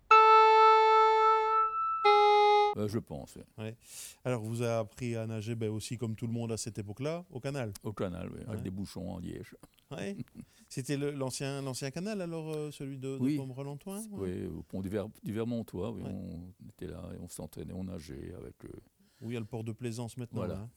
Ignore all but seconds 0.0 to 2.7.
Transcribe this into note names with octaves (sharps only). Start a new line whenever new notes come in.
A4 E6
G#4